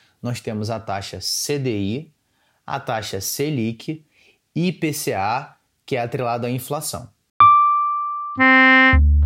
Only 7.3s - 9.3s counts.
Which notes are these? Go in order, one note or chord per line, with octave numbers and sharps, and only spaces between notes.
D6
C4
D2